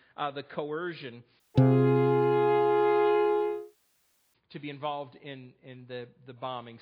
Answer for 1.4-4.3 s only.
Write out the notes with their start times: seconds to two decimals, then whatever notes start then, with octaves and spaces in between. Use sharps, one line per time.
1.57 C3 F4 G#4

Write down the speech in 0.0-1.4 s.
uh, the coercion